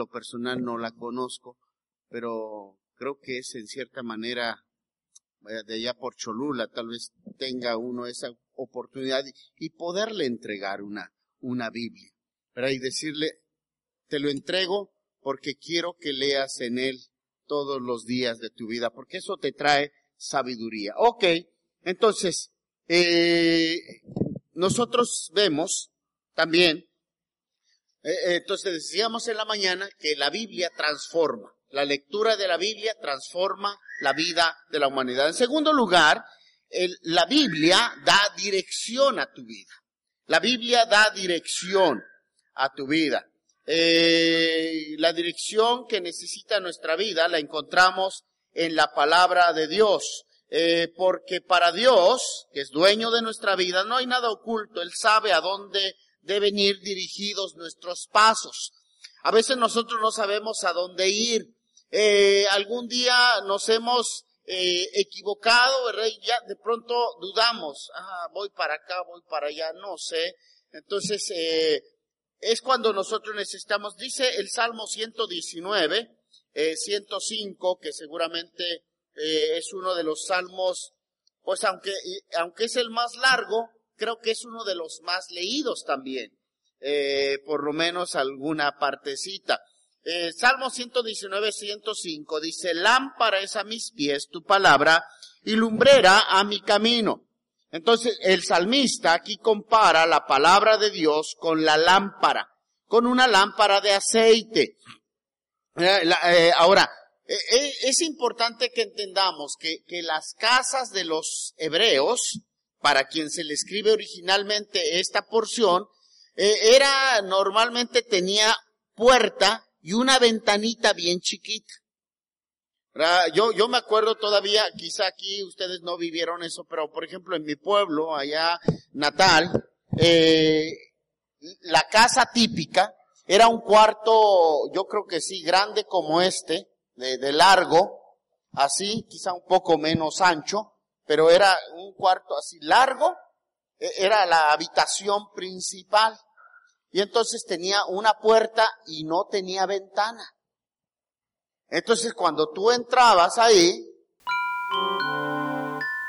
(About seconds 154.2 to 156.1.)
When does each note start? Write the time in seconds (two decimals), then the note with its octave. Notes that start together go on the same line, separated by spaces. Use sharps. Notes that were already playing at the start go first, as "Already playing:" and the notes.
154.27 B5 F6 D7
154.71 G2 F#3 G4 C6 G7
155.00 D3 C4 D4 F#6
155.81 A6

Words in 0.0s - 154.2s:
lo personal no la conozco, pero creo que es en cierta manera de allá por Cholula, tal vez tenga uno esa oportunidad y, poderle entregar una, una Biblia, ¿verdad? Y decirle, te lo entrego porque quiero que leas en él todos los días de tu vida, porque eso te trae sabiduría. Ok, entonces, eh, nosotros vemos también eh, eh, entonces decíamos en la mañana que la Biblia transforma. La lectura de la Biblia transforma la vida de la humanidad. En segundo lugar, la Biblia da dirección a tu vida. La Biblia da dirección a tu vida. Eh, la dirección que necesita nuestra vida la encontramos en la palabra de Dios. porque para Dios, que es dueño de nuestra vida, no hay nada oculto. Él sabe a dónde deben ir dirigidos nuestros pasos. A veces nosotros no sabemos a dónde ir. Eh, algún día nos hemos eh, equivocado, ¿verdad? Ya de pronto dudamos, ah, voy para acá, voy para allá, no sé. Entonces, eh, es cuando nosotros necesitamos, dice el Salmo 119, 105, que seguramente es uno de los salmos, pues aunque, aunque es el más largo, creo que es uno de los más leídos también, eh, por lo menos alguna partecita. Eh, Salmo 119, 105 dice, lámpara es a mis pies tu palabra y lumbrera a mi camino. Entonces, el salmista aquí compara la palabra de Dios con la lámpara, con una lámpara de aceite. Eh, ahora, es importante que entendamos que las casas de los hebreos para quien se le escribe originalmente esta porción, eh, era, normalmente tenía puerta y una ventanita bien chiquita. Yo, yo me acuerdo todavía, quizá aquí ustedes no vivieron eso, pero por ejemplo en mi pueblo, allá natal, eh, la casa típica era un cuarto, yo creo que sí, grande como este, de, de largo, así, quizá un poco menos ancho, pero era un cuarto así largo, e, era la habitación principal. Y entonces tenía una puerta y no tenía ventana. Entonces cuando tú entrabas ahí,